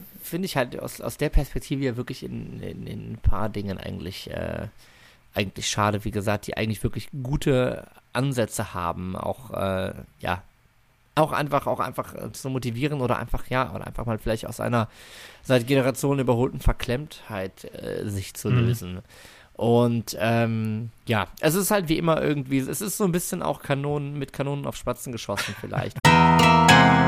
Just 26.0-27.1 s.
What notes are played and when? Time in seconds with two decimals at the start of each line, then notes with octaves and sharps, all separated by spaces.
26.05 E2 A#4 D#5 E5
26.39 A#3 E5
26.68 C3 G#3 C5 F#5 G#5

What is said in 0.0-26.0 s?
finde ich halt aus, aus der Perspektive ja wirklich in, in, in ein paar Dingen eigentlich, äh, eigentlich schade. Wie gesagt, die eigentlich wirklich gute Ansätze haben. Auch, äh, ja, auch einfach, auch einfach äh, zu motivieren oder einfach, ja, oder einfach mal vielleicht aus einer seit Generationen überholten Verklemmtheit äh, sich zu mhm. Und ähm, ja, es ist halt wie immer irgendwie, es ist so ein bisschen auch Kanonen mit Kanonen auf Spatzen geschossen vielleicht.